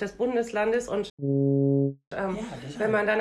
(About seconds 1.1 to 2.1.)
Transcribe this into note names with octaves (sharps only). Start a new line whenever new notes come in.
C#3